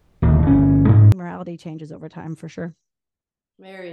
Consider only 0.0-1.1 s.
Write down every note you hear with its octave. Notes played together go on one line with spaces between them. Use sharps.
D1 D#2
G1 C#4
G#2